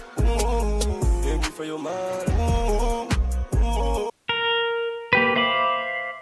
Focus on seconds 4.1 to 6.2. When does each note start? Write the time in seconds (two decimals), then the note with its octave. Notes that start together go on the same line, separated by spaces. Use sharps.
4.29 A#4
5.13 A#3 G4 B4
5.36 C5 E5 F5 B5 D6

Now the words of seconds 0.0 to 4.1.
ouh, Rien Sale